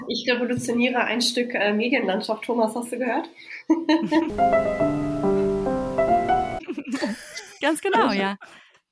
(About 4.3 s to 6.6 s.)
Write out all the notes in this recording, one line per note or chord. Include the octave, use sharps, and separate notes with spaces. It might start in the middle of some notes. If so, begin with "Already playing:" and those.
Already playing: G#3
C4 F5
E5
D#5
D3 E5
G3
C4
E5
A#2 F5
F#5